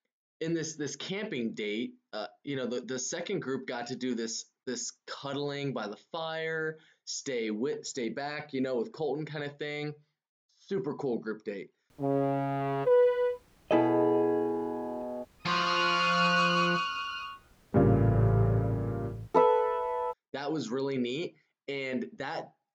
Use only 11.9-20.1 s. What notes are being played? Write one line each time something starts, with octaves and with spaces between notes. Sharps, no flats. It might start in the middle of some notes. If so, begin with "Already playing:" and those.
C#3
B4
B2 E4 G#4 A4 D#5 B5
F3 C5 C#6 D#6 F6 F#6
A1 G2 A#2 C#3
A4 B4 E5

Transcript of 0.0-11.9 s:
in this this camping date, uh, you know, the the second group got to do this this cuddling by the fire, stay with stay back, you know, with Colton kind of thing. Super cool group date.